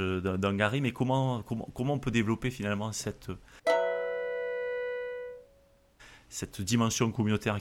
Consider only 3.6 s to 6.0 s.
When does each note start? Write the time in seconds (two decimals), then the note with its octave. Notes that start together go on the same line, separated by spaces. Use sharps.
3.67 F#3 B4 E5